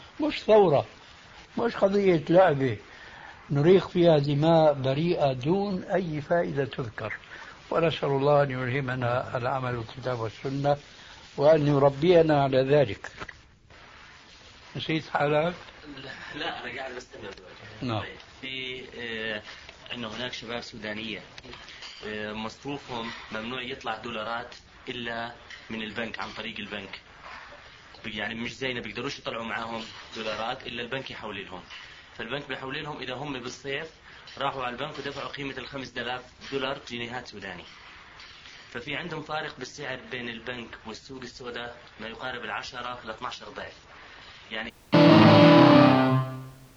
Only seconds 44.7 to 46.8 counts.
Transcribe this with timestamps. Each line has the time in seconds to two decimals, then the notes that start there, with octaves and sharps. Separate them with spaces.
44.94 E3 D4
45.09 A2 D#4
45.26 E3 D4
45.42 E3
45.58 C3
45.74 C3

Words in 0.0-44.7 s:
مش ثورة مش قضية لعبة. نريق فيها دماء بريئة دون أي فائدة تذكر. ونسأل الله أن يلهمنا العمل بالكتاب والسنة وأن يربينا على ذلك. نسيت حالك؟ لا أنا قاعد بستمع نعم. طيب، في أنه هناك شباب سودانية آه مصروفهم ممنوع يطلع دولارات إلا من البنك عن طريق البنك. يعني مش زينا بيقدروش يطلعوا معاهم دولارات إلا البنك يحول لهم فالبنك بيحول لهم إذا هم بالصيف راحوا على البنك ودفعوا قيمة ال 5000 دولار جنيهات سوداني. ففي عندهم فارق بالسعر بين البنك والسوق السوداء ما يقارب ال 10 ل 12 ضعف. يعني